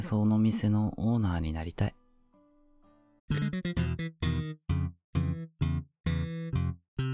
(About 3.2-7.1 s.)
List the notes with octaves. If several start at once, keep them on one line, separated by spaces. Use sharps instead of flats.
G2 D3 A#3
G#3
F#3
F3
E2 B2 F3
E3
E2 B2 D#3
F2 C#3
F2 C#3 E3
E2 C#3
E2 C#3 E3
F2 C3
C3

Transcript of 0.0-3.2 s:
その店のオーナーになりたい。